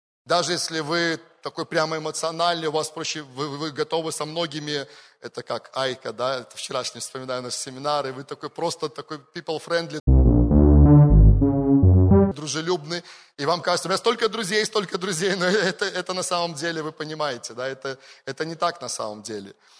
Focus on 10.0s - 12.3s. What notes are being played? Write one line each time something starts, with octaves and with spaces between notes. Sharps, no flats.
C2
A#1
D2
D3
G#1
C#3
F#2
G3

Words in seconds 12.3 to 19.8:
дружелюбный, и вам кажется, у меня столько друзей, столько друзей, но это, это на самом деле, вы понимаете, да, это, это не так на самом деле.